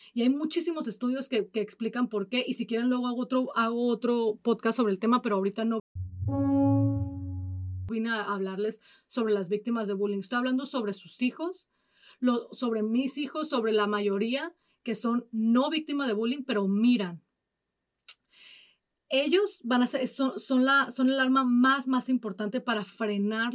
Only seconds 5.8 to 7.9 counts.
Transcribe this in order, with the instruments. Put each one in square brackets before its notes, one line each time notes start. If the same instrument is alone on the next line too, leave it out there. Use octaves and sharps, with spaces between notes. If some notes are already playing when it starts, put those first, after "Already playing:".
[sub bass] F#2
A2
[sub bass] G#2 [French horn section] C#4
[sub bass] A2
F#2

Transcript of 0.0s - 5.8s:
Y hay muchísimos estudios que, que, explican por qué. Y si quieren, luego hago otro, hago otro podcast sobre el tema, pero ahorita no